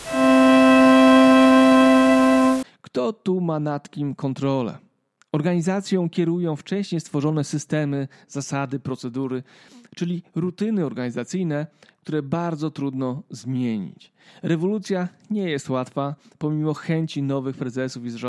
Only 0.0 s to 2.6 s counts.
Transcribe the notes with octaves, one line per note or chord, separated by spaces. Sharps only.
C4 E5